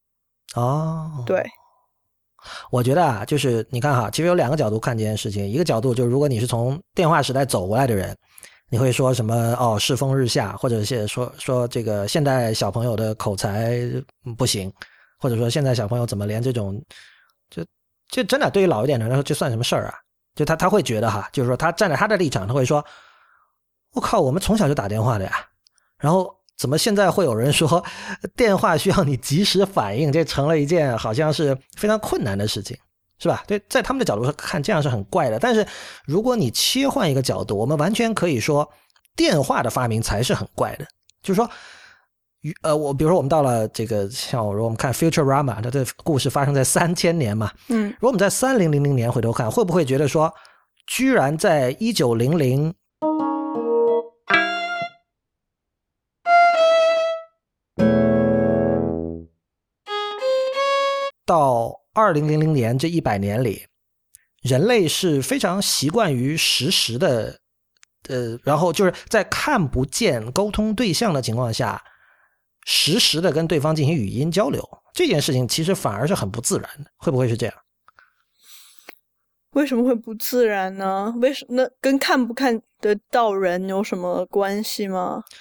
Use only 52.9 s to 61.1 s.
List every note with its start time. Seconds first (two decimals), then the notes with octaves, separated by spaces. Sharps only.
53.02 D#4
53.19 C#4
53.55 A#3
53.87 E5
54.30 G3 E4 F5
56.27 F5
56.57 E5
57.79 E2 B2 A3 C#5
59.88 G#4
60.20 C5
60.54 C#5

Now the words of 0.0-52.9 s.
哦，对。我觉得啊，就是你看哈，其实有两个角度看这件事情。一个角度就是，如果你是从电话时代走过来的人，你会说什么？哦，世风日下，或者是说说这个现代小朋友的口才不行，或者说现在小朋友怎么连这种，就就真的对于老一点的人来说，这算什么事儿啊？就他他会觉得哈，就是说他站在他的立场，他会说，我靠，我们从小就打电话的呀，然后。怎么现在会有人说电话需要你及时反应？这成了一件好像是非常困难的事情，是吧？对，在他们的角度上看，这样是很怪的。但是如果你切换一个角度，我们完全可以说，电话的发明才是很怪的。就是说，呃，我比如说我们到了这个，像我说我们看《Futurama》，它的故事发生在三千年嘛，嗯，如果我们在三零零零年回头看，会不会觉得说，居然在一九零零